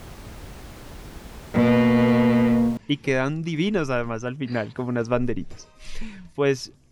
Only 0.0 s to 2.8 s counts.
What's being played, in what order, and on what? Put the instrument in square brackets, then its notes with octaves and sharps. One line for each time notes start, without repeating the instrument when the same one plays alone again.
[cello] B2 [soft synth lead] A#3